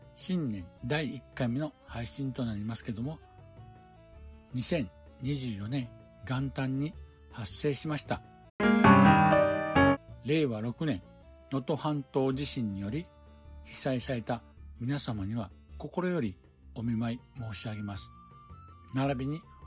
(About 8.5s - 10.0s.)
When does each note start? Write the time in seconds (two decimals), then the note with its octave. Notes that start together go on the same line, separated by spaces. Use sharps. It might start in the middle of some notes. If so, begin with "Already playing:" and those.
8.60 G#3 A#3
8.84 G2 C3 C#4 A5 C#6
9.05 G2 D#3
9.31 D#4 D5
9.75 F#1 C#4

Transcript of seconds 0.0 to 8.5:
新年第1回目の配信となりますけども、2024年 元旦に発生しました